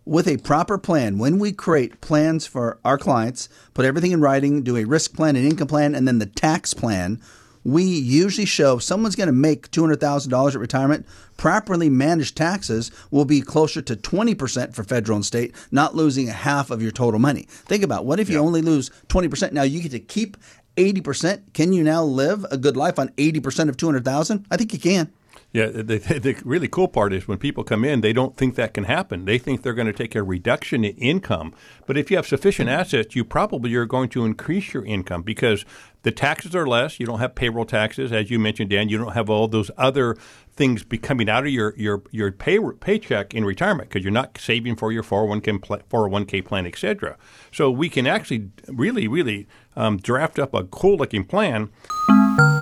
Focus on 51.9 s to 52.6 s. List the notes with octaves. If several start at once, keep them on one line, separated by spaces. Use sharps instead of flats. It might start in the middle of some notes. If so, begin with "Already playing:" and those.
Already playing: D#6
G#3 C4
D3 F6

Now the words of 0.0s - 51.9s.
With a proper plan, when we create plans for our clients, put everything in writing, do a risk plan, an income plan, and then the tax plan we usually show if someone's going to make $200,000 at retirement, properly managed taxes will be closer to 20% for federal and state, not losing a half of your total money. Think about what if you only lose 20%? Now you get to keep 80%. Can you now live a good life on 80% of 200,000? I think you can. Yeah, the, the really cool part is when people come in, they don't think that can happen. They think they're going to take a reduction in income. But if you have sufficient assets, you probably are going to increase your income because the taxes are less. You don't have payroll taxes, as you mentioned, Dan. You don't have all those other things be coming out of your your your pay, paycheck in retirement because you're not saving for your 401k 401k plan, etc. So we can actually really really um, draft up a cool looking plan.